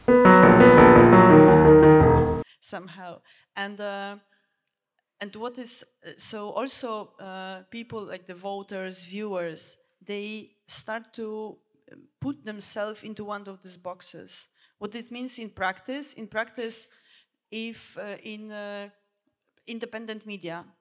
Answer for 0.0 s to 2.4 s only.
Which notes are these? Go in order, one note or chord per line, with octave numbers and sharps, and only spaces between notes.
B3
F#3
A#1
B3
A#1
A#1
F#3
D#3
D#2
D#3
D#3
E1